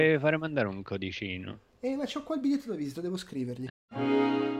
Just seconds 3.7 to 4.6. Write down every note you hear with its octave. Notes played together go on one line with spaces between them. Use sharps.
B2 C#4 D#4 G#4 F5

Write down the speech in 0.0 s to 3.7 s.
dovevi fare mandare un codicino. Eh, ma c'ho qua il biglietto da visita, devo scrivergli.